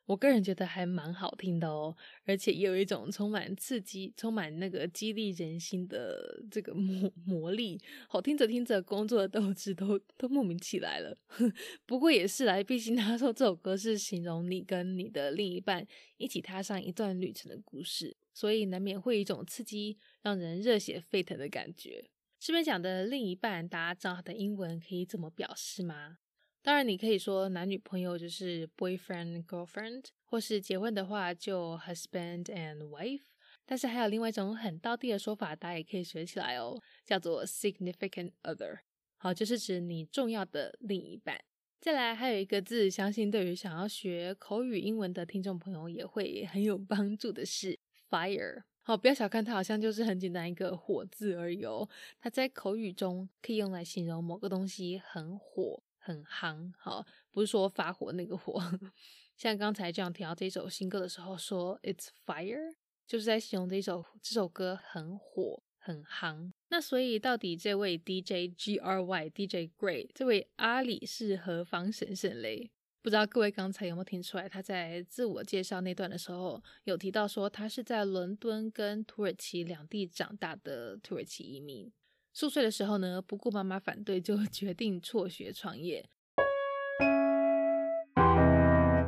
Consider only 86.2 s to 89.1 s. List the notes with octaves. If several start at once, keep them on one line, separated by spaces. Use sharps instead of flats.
C#5
C#4 E5 D#7
E2 G4 C6
E2 C3 D#5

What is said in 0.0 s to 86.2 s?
我个人觉得还蛮好听的哦，而且也有一种充满刺激、充满那个激励人心的这个 魔魔力。好听着听着，工作的斗志都都莫名起来了。不过也是来，毕竟他说这首歌是形容你跟你的另一半一起踏上一段旅程的故事，所以难免会有一种刺激、让人热血沸腾的感觉。这边讲的另一半，大家知道他的英文可以怎么表示吗？当然，你可以说男女朋友就是 boyfriend girlfriend，或是结婚的话就 husband and wife。但是还有另外一种很道地的说法，大家也可以学起来哦，叫做 significant other。好，就是指你重要的另一半。再来，还有一个字，相信对于想要学口语英文的听众朋友也会很有帮助的是 fire。好，不要小看它，好像就是很简单一个火字而已哦。它在口语中可以用来形容某个东西很火。很夯，好，不是说发火那个火，像刚才这样听到这首新歌的时候，说 It's fire，就是在形容这首这首歌很火很夯。那所以到底这位 DJ G R Y DJ Gray 这位阿里是何方神圣嘞？不知道各位刚才有没有听出来？他在自我介绍那段的时候有提到说，他是在伦敦跟土耳其两地长大的土耳其移民。数岁的时候呢，不顾妈妈反对，就 决定辍学创业。